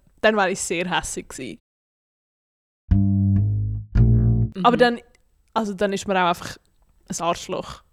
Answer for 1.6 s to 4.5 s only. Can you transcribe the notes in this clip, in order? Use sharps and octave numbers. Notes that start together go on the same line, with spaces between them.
G2
G#1
A#1 A2